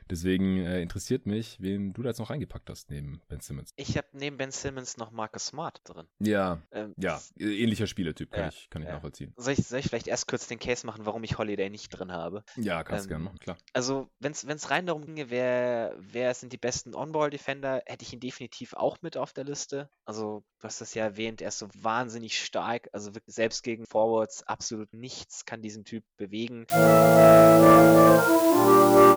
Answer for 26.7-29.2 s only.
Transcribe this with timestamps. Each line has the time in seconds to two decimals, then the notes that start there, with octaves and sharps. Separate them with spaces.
26.71 A2 E3 A#3 F5
26.86 E5
27.01 F5
27.16 E5
27.61 D5
27.76 F5
27.95 D5
28.06 C5
28.18 A#4
28.28 E4
28.39 E4
28.50 A#2 G3 D4 F4
28.66 G4
28.95 G4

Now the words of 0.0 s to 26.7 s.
Deswegen äh, interessiert mich, wen du da jetzt noch reingepackt hast neben Ben Simmons. Ich habe neben Ben Simmons noch Marcus Smart drin. Ja, ähm, ja, ähnlicher Spieler Typ, kann ja, ich, kann ich ja. nachvollziehen. Soll ich, soll ich vielleicht erst kurz den Case machen, warum ich Holiday nicht drin habe? Ja, kannst ähm, gerne machen, klar. Also, wenn es rein darum ginge, wer, wer sind die besten On-Ball-Defender, hätte ich ihn definitiv auch mit auf der Liste. Also, du hast das ja erwähnt, er ist so wahnsinnig stark, also selbst gegen Forwards absolut nichts kann diesen Typ bewegen.